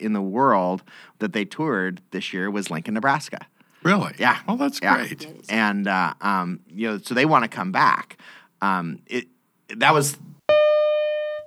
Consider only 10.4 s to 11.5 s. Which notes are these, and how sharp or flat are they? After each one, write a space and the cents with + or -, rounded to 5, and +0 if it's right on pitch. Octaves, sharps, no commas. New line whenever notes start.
D5 +45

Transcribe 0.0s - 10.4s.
in the world that they toured this year was Lincoln, Nebraska. Really? Yeah. Well, that's Yeah. great. And uh, um, you know, so they want to come back. Um, it that was